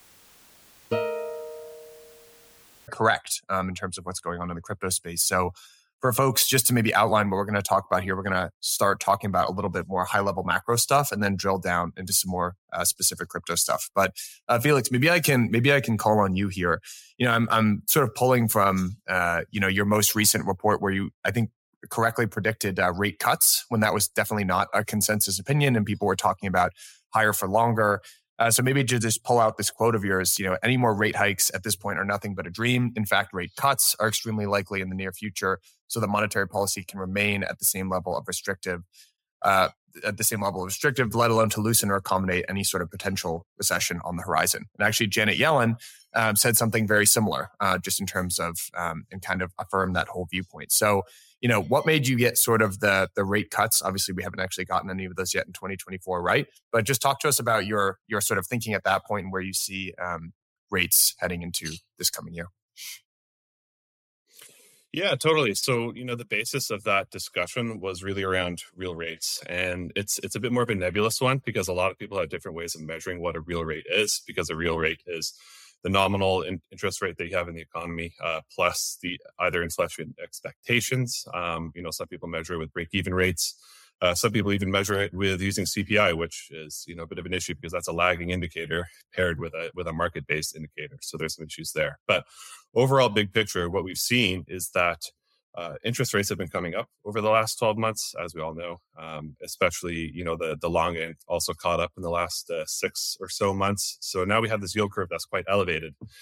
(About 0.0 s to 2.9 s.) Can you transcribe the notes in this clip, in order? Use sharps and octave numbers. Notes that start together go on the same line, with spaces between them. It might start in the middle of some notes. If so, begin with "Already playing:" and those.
A#4 D#5 E5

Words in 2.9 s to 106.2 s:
correct um, in terms of what's going on in the crypto space. So for folks, just to maybe outline what we're going to talk about here, we're going to start talking about a little bit more high level macro stuff and then drill down into some more uh, specific crypto stuff. But uh, Felix, maybe I can maybe I can call on you here. You know, I'm I'm sort of pulling from uh, you know your most recent report where you I think correctly predicted uh, rate cuts when that was definitely not a consensus opinion and people were talking about higher for longer. Uh, so maybe to just pull out this quote of yours, you know, any more rate hikes at this point are nothing but a dream. In fact, rate cuts are extremely likely in the near future, so that monetary policy can remain at the same level of restrictive, uh, at the same level of restrictive, let alone to loosen or accommodate any sort of potential recession on the horizon. And actually, Janet Yellen um, said something very similar, uh, just in terms of um, and kind of affirmed that whole viewpoint. So you know, what made you get sort of the the rate cuts? Obviously, we haven't actually gotten any of those yet in 2024, right? But just talk to us about your your sort of thinking at that point and where you see um, rates heading into this coming year. Yeah, totally. So, you know, the basis of that discussion was really around real rates. And it's it's a bit more of a nebulous one because a lot of people have different ways of measuring what a real rate is because a real rate is the nominal in interest rate that you have in the economy, uh, plus the either inflation expectations. Um, you know, some people measure it with break-even rates. Uh, some people even measure it with using CPI, which is you know a bit of an issue because that's a lagging indicator paired with a with a market-based indicator. So there's some issues there. But overall, big picture, what we've seen is that uh, interest rates have been coming up over the last 12 months, as we all know. Um, especially, you know, the the long end also caught up in the last uh, six or so months. So now we have this yield curve that's quite elevated,